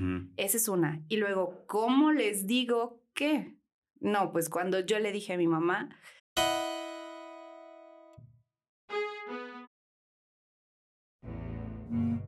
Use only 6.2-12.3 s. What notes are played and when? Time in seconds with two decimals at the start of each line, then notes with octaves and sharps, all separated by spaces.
6.37 E4 D#5 F#5
8.89 G#4
9.28 B3
11.24 A1 E2
11.88 G1 B2 A#3